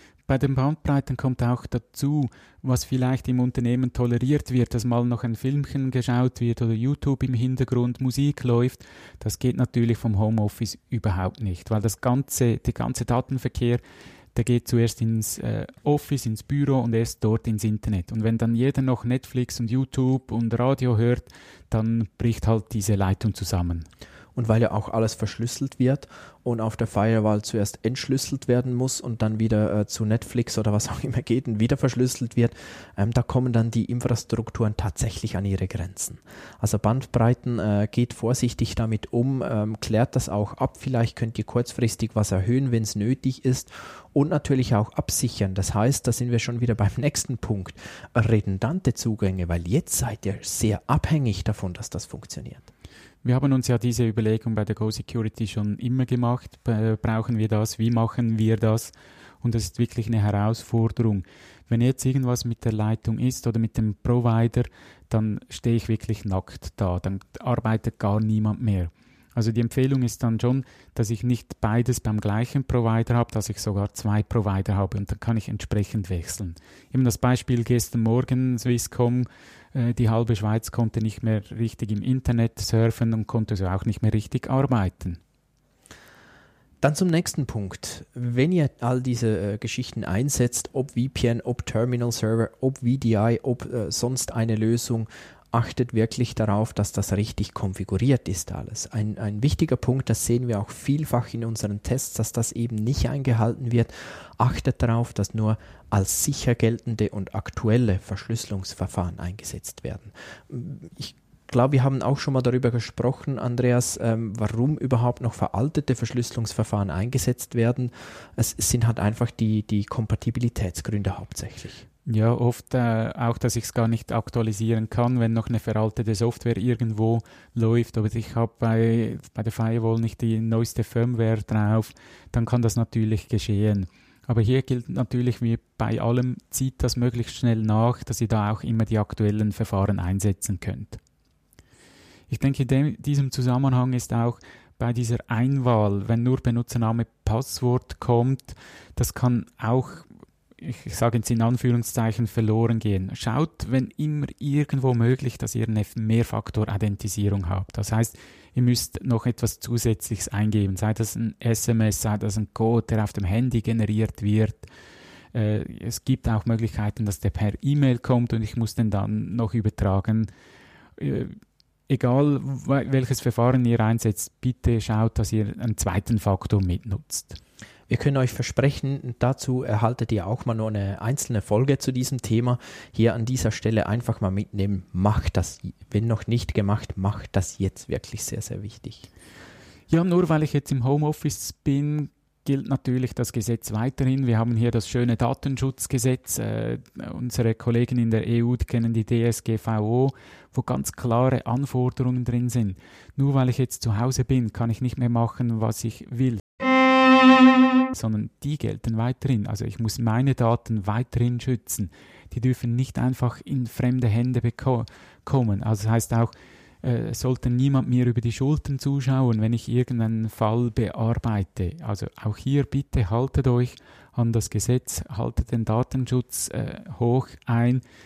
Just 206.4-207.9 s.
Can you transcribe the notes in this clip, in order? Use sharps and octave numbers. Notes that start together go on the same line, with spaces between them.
C4